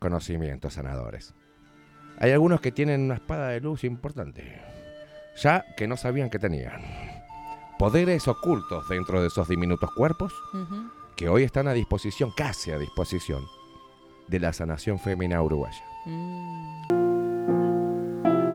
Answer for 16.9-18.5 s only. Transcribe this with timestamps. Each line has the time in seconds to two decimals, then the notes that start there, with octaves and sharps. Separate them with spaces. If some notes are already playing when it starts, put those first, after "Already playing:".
Already playing: A#2 F3 F4
17.48 A#2 F3
18.25 C3 F3 E4